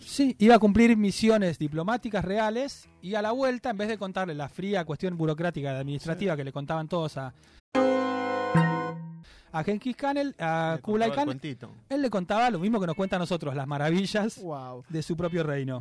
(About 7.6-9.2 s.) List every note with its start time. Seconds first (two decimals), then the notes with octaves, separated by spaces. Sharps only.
7.75 G#2 C4 G#4 B4 C6
8.55 E3 C5 A#5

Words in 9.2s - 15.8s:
a Genghis Khan, a Le Kublai Khan, él le contaba lo mismo que nos cuenta a nosotros, las maravillas Wow. de su propio reino.